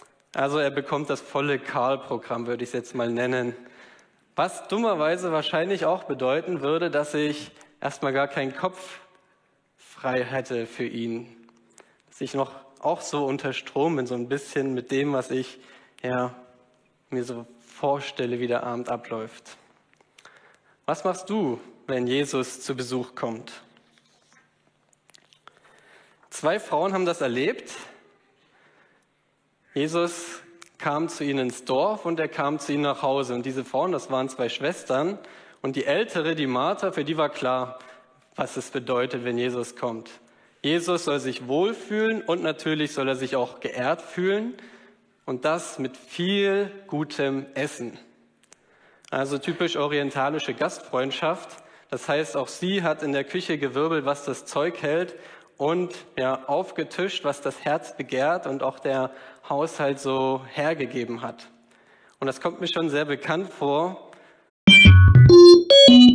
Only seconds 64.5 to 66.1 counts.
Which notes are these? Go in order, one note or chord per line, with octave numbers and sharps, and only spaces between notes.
G3
F#2
B2
F4
C#5
B3